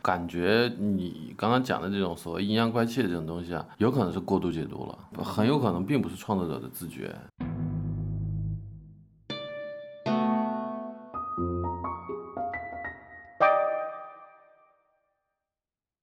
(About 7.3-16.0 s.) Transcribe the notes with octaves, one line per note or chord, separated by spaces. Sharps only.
G#1 E3 B3
D5
A3 B3 F#4
D#6
F2
A#5
C#6
G#4
F5
B6
F5
A#6
D5 D#5 G5 D6 D#6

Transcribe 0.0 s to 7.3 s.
感觉你刚刚讲的这种所谓阴阳怪气的这种东西啊，有可能是过度解读了，很有可能并不是创作者的自觉，